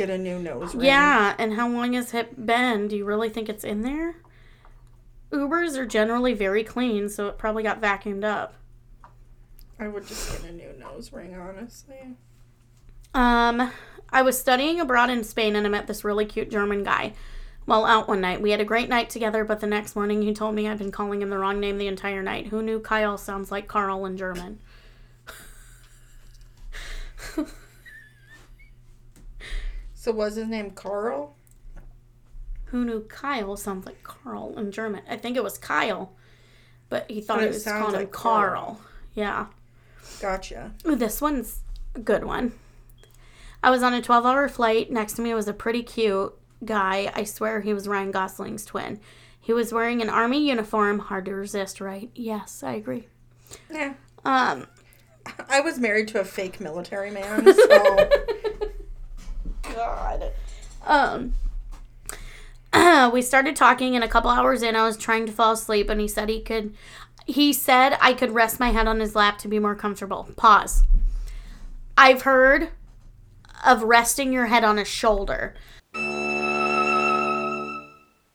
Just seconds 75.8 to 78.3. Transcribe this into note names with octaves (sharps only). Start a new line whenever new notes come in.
D2 E6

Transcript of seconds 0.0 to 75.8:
Get a new nose ring. Yeah, and how long has it been? Do you really think it's in there? Ubers are generally very clean, so it probably got vacuumed up. I would just get a new nose ring, honestly. Um, I was studying abroad in Spain and I met this really cute German guy. While out one night, we had a great night together, but the next morning he told me I'd been calling him the wrong name the entire night. Who knew Kyle sounds like Carl in German? so was his name Carl? Who knew Kyle sounds like Carl in German? I think it was Kyle, but he thought but it, it was called like Carl. Carl. Yeah. Gotcha. Ooh, this one's a good one. I was on a 12 hour flight. Next to me was a pretty cute guy. I swear he was Ryan Gosling's twin. He was wearing an army uniform. Hard to resist, right? Yes, I agree. Yeah. Um, I was married to a fake military man, so. God. Um. we started talking, and a couple hours in, I was trying to fall asleep, and he said he could. He said I could rest my head on his lap to be more comfortable. Pause. I've heard of resting your head on a shoulder